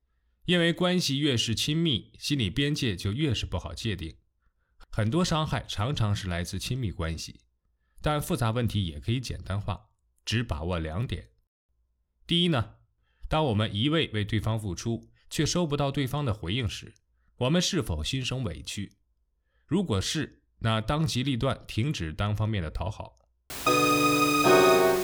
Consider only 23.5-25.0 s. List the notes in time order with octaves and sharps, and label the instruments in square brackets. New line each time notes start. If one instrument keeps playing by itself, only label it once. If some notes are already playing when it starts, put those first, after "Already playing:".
[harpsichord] B2 [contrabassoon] D3 [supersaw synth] D#6
[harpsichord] C2 F#2 C3 [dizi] F#4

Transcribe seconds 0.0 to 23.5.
因为关系越是亲密，心理边界就越是不好界定。很多伤害常常是来自亲密关系，但复杂问题也可以简单化，只把握两点。第一呢，当我们一味为对方付出，却收不到对方的回应时，我们是否心生委屈？如果是，那当机立断停止单方面的讨好；